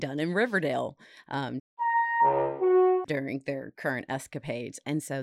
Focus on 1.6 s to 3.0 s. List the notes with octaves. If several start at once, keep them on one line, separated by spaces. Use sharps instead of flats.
A#5
C#2
F#4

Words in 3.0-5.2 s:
during their current escapades. And so